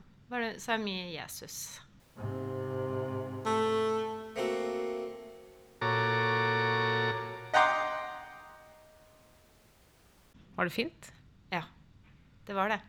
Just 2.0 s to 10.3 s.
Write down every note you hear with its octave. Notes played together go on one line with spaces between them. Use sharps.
G#2 C3
A3
A3 A#3 C4 F#4 A4
A#2 F#4 A4 C#5 A#5 D6
D#5 F#5 G5 A#5 C6 D6